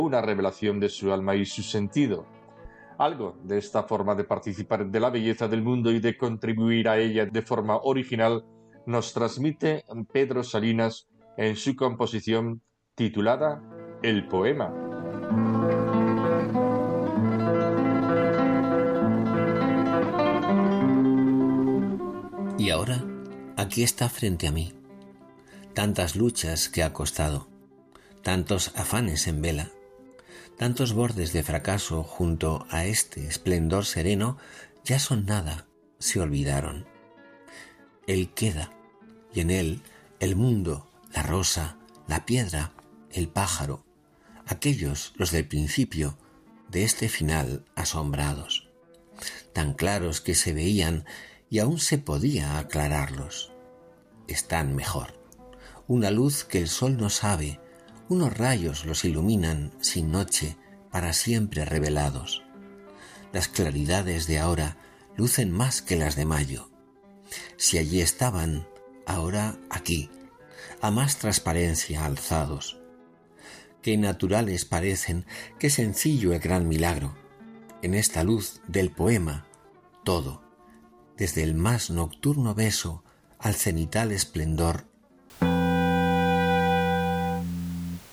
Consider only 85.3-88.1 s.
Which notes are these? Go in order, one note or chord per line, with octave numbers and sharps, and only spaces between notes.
F2 B4 G5